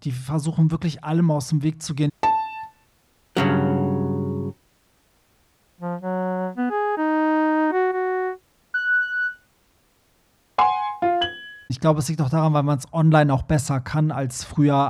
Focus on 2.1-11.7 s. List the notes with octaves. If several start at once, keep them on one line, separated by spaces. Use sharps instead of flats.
A5
G2 C#3 F#3
F3
F#3
B3
G#4
D#4
F#4
F#4
F#6
F#5 G#5 C6
F4
G#6 F#7